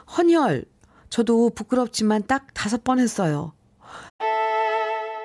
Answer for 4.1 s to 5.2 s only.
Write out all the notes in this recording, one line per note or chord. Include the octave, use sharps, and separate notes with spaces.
A4 E5